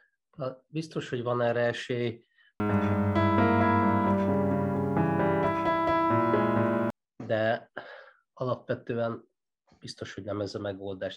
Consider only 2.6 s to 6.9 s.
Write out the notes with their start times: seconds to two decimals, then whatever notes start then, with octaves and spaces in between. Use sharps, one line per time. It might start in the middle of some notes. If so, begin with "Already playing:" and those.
Already playing: G#2
2.69 G2
2.92 G2
3.15 E4
3.38 A#3
3.61 E4
3.83 G2
4.06 G3
4.28 C#3
4.51 C#3
4.74 C#3
4.97 E3
5.19 G3
5.43 E4
5.65 E4
5.87 E4
6.10 A#2
6.34 G#3
6.56 A#2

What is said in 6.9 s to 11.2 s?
de alapvetően biztos, hogy nem ez a megoldás.